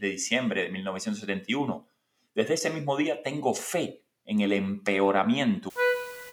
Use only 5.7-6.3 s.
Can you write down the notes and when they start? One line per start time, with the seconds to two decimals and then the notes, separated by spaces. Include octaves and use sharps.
5.78 B4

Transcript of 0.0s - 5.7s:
de diciembre de 1971. Desde ese mismo día tengo fe en el empeoramiento